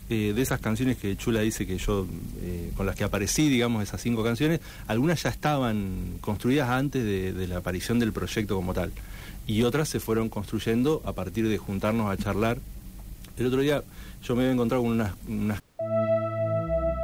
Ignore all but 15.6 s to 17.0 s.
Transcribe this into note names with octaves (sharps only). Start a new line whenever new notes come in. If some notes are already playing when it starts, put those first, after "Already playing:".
A2 E5
A2
E3
B1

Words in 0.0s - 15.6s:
eh, de esas canciones que Chula dice que yo eh, con las que aparecí, digamos, esas cinco canciones, algunas ya estaban construidas antes de, de la aparición del proyecto como tal y otras se fueron construyendo a partir de juntarnos a charlar. El otro día yo me había encontrado con unas, unas